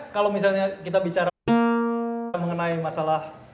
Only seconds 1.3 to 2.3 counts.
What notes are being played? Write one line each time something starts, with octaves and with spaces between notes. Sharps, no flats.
A#3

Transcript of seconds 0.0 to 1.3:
kalau misalnya kita bicara